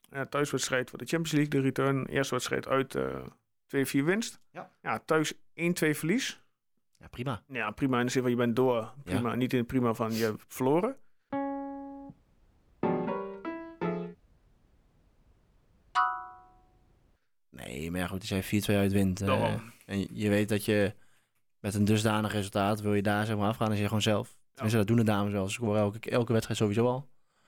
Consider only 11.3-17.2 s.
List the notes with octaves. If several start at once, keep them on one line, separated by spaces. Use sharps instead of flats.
C#4
B2 D#3 F3 F#3 G#3 D4
G3 A#4 B4 C#5
E4
F3 G#4 A4 E5
F#5 B5 C#6 D#6 E6 F#6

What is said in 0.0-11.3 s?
Ja, thuiswedstrijd voor de Champions League, de return. Eerste wedstrijd uit uh, 2-4 winst. Ja. ja thuis 1-2 verlies. Ja, prima. Ja, prima in de zin van je bent door. Prima. Ja. Niet in het prima van je hebt verloren.